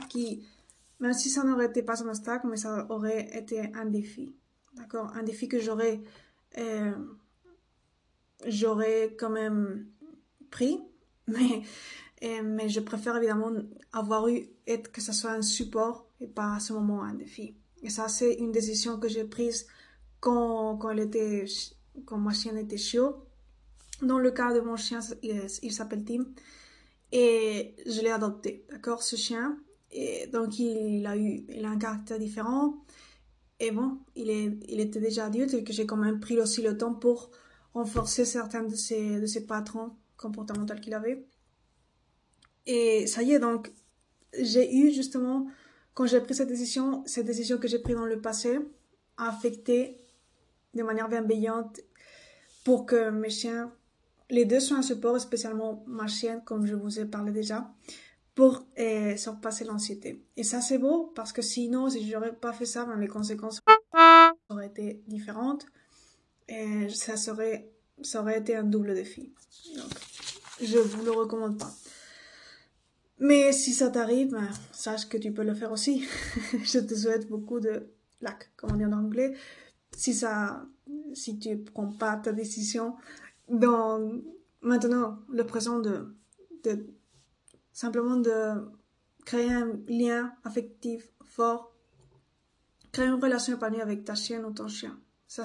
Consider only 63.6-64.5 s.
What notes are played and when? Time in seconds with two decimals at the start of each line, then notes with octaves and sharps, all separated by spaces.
63.68 A4
63.96 E4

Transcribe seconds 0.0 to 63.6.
qui, même si ça n'aurait été pas un obstacle, mais ça aurait été un défi. D'accord? Un défi que j'aurais euh, j'aurais quand même pris, mais, euh, mais je préfère évidemment avoir eu être que ça soit un support et pas à ce moment un défi. Et ça, c'est une décision que j'ai prise quand, quand elle était, quand ma chienne était chiot. Dans le cas de mon chien, il, s'appelle Tim. Et je l'ai adopté, d'accord, ce chien. Et donc, il a eu, il a un caractère différent. Et bon, il, est, il était déjà adulte et que j'ai quand même pris aussi le temps pour renforcer certains de ses, de ses patrons comportementaux qu'il avait. Et ça y est, donc, j'ai eu justement, quand j'ai pris cette décision, cette décision que j'ai prise dans le passé a affecté de manière bienveillante pour que mes chiens, les deux soient un support, spécialement ma chienne, comme je vous ai parlé déjà, pour euh, surpasser l'anxiété. Et ça, c'est beau parce que sinon, si j'aurais pas fait ça, ben, les conséquences